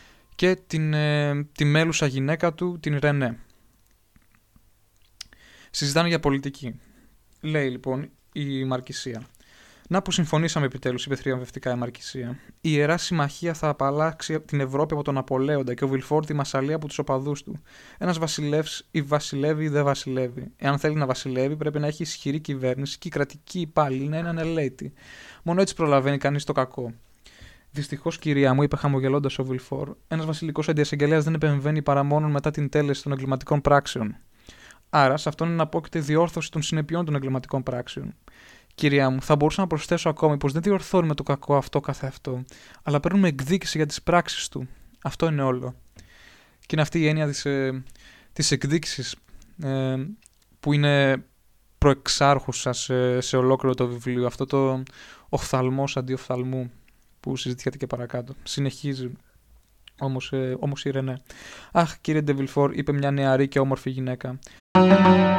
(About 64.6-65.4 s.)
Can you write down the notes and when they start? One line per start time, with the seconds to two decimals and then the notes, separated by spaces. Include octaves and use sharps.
64.75 F#3
64.90 G3
65.05 F#3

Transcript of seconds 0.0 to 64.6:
και την, ε, τη μέλουσα γυναίκα του, την Ρενέ. Συζητάνε για πολιτική. Λέει λοιπόν η Μαρκισία. Να που συμφωνήσαμε επιτέλους, είπε θριαμβευτικά η Μαρκισία. Η ιερά συμμαχία θα απαλλάξει την Ευρώπη από τον Απολέοντα και ο Βιλφόρ τη Μασαλία από τους οπαδούς του. Ένας βασιλεύς ή βασιλεύει ή δεν βασιλεύει. Εάν θέλει να βασιλεύει, πρέπει να έχει ισχυρή κυβέρνηση και η κρατική υπάλληλη να είναι ανελέητη. Μόνο έτσι προλαβαίνει κανείς το κακό. Δυστυχώς, κυρία μου, είπε χαμογελώντας ο Βιλφόρ, ένας βασιλικός αντιασυγγελέας δεν επεμβαίνει παρά μόνο μετά την τέλεση των εγκληματικών πράξεων. Άρα, σε αυτόν εναπόκειται διόρθωση των συνεπειών των εγκληματικών πράξεων. Κυρία μου, θα μπορούσα να προσθέσω ακόμη πως δεν διορθώνουμε το κακό αυτό καθ' αυτό, αλλά παίρνουμε εκδίκηση για τις πράξεις του. Αυτό είναι όλο. Και είναι αυτή η έννοια της της ε, εκδίκησης ε, που είναι προεξάρχουσα σε, σε ολόκληρο το βιβλίο. Αυτό το οφθαλμός αντί οφθαλμού που συζητιέται και παρακάτω. Συνεχίζει όμως, ε, όμως η Ρενέ. Αχ, κύριε Ντεβιλφόρ, είπε μια νεαρή και όμορφη γυναίκα